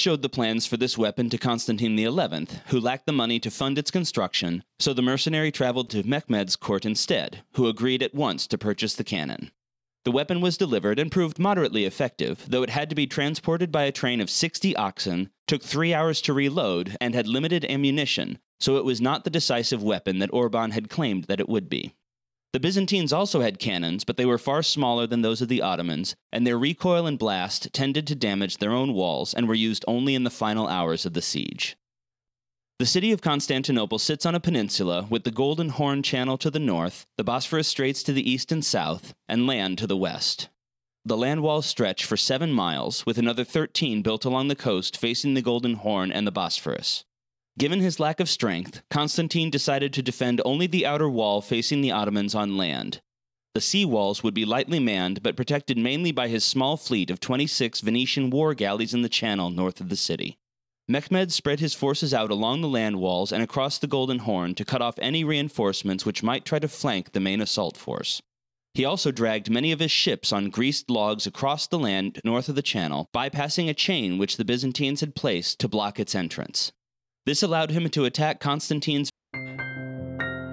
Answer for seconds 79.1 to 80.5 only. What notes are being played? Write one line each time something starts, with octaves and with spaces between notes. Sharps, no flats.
C3 C7
C3 G6 C7
C3
F2
C3 F6 A#6